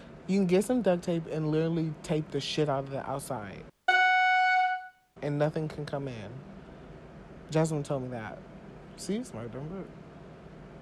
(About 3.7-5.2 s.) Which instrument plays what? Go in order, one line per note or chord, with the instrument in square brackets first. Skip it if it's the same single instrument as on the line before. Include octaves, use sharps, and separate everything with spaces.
[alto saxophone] F#5